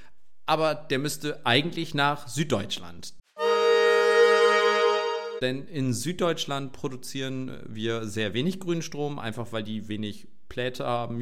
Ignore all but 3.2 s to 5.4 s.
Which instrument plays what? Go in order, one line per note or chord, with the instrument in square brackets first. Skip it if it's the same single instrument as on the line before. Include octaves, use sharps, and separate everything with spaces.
[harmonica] G#3 D#5 A#5 [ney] A#4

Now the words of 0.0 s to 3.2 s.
Aber der müsste eigentlich nach Süddeutschland.